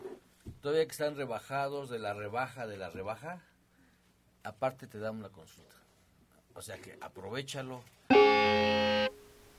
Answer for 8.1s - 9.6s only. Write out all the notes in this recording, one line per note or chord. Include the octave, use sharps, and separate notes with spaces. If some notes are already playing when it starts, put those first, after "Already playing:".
C#4 G#4 C5 G#5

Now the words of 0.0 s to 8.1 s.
Todavía que están rebajados de la rebaja de la rebaja, aparte te dan una consulta. O sea que aprovechalo.